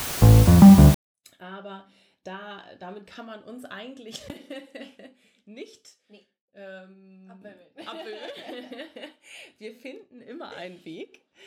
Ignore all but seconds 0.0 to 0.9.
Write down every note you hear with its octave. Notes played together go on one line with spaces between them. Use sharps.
A1
F2
G3
D2